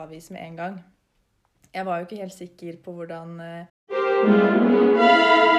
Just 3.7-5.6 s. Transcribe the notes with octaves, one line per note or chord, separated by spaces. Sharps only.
G4 A#4 C5
G3 G#3 B3 E4 F4
A#3 B3 C#4 G#4
E4 A4 F5 B5